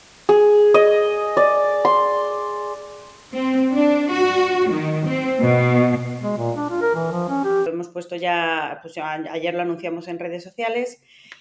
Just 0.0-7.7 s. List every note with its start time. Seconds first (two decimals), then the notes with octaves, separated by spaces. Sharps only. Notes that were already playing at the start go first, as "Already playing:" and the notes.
0.29 G#4
0.74 D#5
1.37 D5
1.85 C6
3.33 C4
3.72 D4
4.10 F#4
4.70 D#3
5.06 C4
5.38 B2
6.23 G#3
6.38 A#2
6.56 D4
6.70 F4
6.81 A#4
6.95 E3
7.11 F3
7.29 C#4
7.44 G4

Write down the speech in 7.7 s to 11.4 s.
Hemos puesto ya, pues ya ayer lo anunciamos en redes sociales.